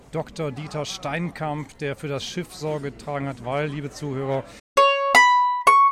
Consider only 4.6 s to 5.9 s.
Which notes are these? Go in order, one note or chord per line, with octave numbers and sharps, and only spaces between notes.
C#5
B5
C#6